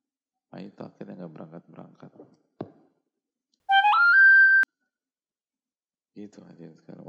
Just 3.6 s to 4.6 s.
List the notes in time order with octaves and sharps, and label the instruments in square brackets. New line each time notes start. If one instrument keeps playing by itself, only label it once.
[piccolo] G5
G#5
E6
F6
G6